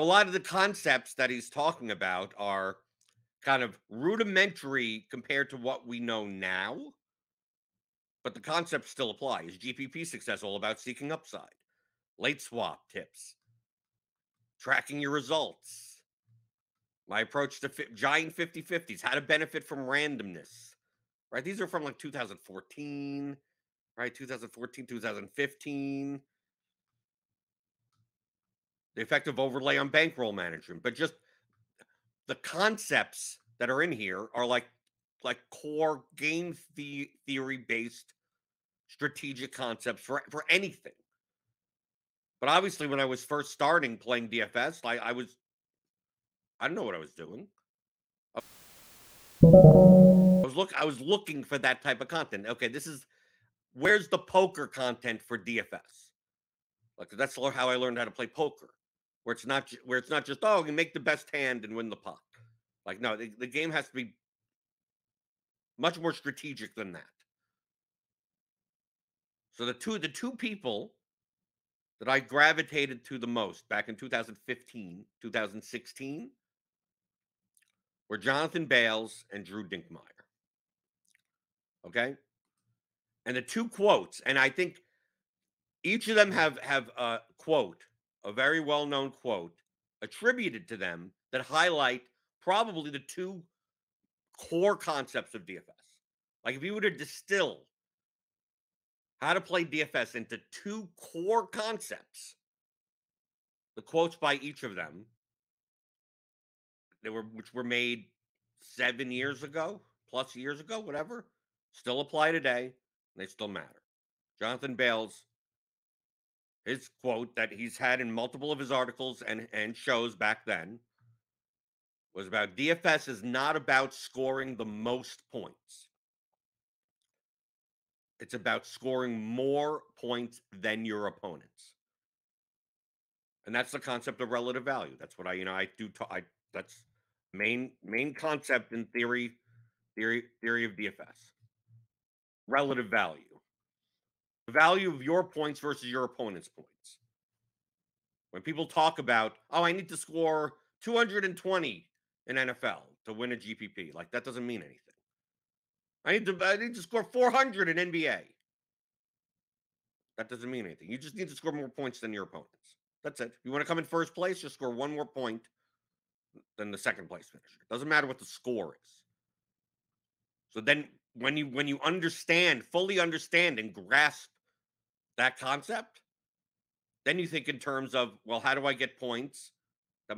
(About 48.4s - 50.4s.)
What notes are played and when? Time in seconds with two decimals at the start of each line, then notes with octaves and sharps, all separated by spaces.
49.43 E3
49.53 F#3
49.64 D#3
49.75 F#3